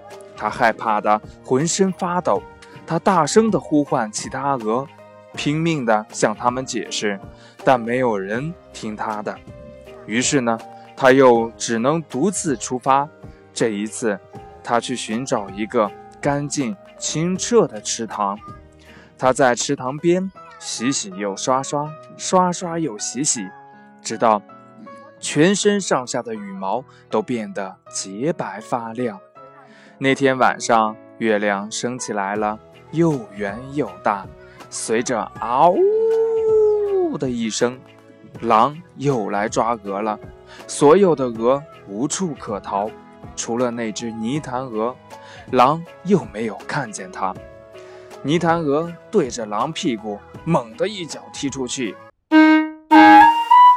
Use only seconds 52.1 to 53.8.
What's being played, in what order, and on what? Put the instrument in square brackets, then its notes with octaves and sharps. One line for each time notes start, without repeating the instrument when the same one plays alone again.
[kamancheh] D#4
[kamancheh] D#4 [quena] G#5 A#5
[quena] A#5
B5